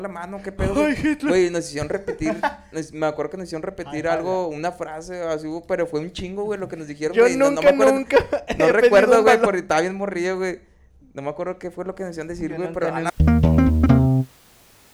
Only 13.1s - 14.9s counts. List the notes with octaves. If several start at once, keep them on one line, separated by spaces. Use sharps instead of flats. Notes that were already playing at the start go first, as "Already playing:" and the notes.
D#2
A#3
D#2
C4
D#2
C4
C3 A#3